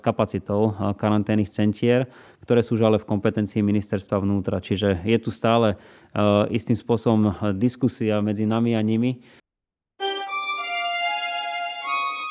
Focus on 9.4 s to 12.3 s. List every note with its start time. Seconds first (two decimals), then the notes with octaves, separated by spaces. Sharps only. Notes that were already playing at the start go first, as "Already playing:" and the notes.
10.00 G4 G6
10.29 D6
10.61 F5
11.03 G#5
11.84 C#6 D#6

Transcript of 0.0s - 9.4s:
kapacitou karanténnych centier, ktoré sú už ale v kompetencii ministerstva vnútra. Čiže je tu stále istým spôsobom diskusia medzi nami a nimi,